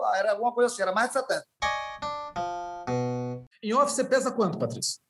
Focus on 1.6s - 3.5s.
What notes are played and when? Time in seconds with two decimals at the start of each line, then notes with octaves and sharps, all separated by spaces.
1.62 D5 D#5 G#5 C#6
2.02 D4
2.36 F3
2.87 B2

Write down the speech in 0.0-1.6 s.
era alguma coisa assim, era mais de 70.